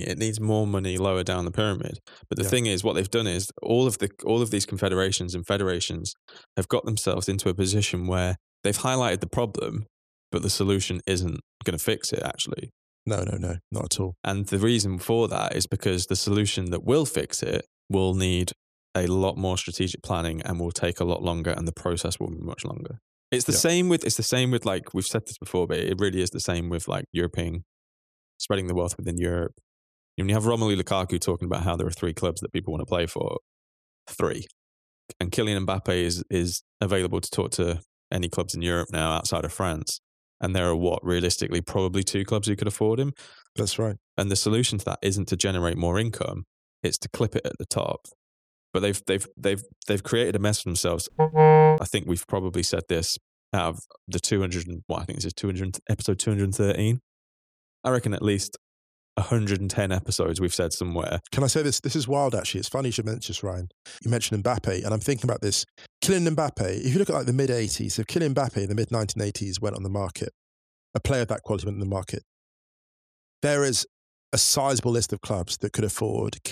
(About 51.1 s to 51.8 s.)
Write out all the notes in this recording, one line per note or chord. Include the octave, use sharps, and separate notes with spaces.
D#3
D#3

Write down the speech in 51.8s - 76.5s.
I think we've probably said this out of the two hundred. and What I think this is two hundred episode two hundred and thirteen. I reckon at least hundred and ten episodes we've said somewhere. Can I say this? This is wild, actually. It's funny you should mention this, Ryan. You mentioned Mbappe, and I'm thinking about this. Kylian Mbappe, if you look at like the mid 80s, if Kylian Mbappe in the mid 1980s went on the market, a player of that quality went on the market, there is a sizable list of clubs that could afford